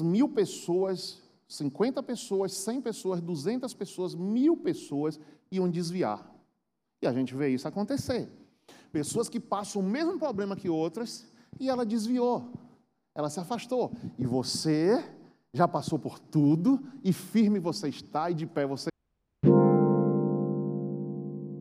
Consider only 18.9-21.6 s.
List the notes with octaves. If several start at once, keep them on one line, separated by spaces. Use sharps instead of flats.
D3 G3 G#3 C4 F4 A#4